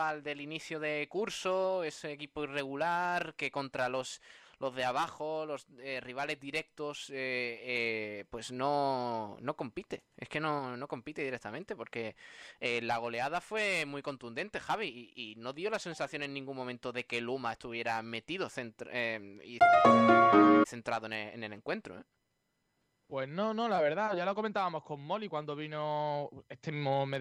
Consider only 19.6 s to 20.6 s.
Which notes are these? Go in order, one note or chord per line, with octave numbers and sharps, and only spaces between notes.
F5
D#5
A#2 C#5
F4
G#3 D#4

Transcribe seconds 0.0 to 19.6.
al del inicio de curso, ese equipo irregular que contra los los de abajo, los eh, rivales directos, eh, eh, pues no, no compite. Es que no, no compite directamente porque la goleada fue muy contundente, Javi, y, no dio la sensación en ningún momento de que Luma estuviera metido y